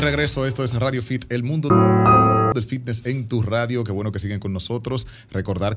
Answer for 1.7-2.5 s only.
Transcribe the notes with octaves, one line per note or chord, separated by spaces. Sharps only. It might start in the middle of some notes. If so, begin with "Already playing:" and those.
Already playing: A2 F#3 D#6
D#6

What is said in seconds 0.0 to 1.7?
regreso, esto es Radio Fit, el mundo